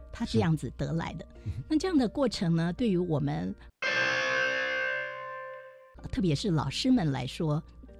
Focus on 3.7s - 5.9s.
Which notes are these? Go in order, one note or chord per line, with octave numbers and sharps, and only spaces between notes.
C5 D5